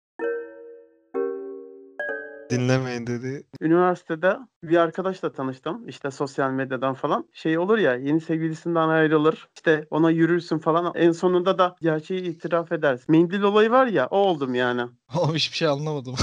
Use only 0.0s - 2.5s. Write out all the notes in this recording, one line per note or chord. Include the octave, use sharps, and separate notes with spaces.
E4 A#4 C#5
C#4 E4 G4 A#4 C#5
D5
D4 A4 C#5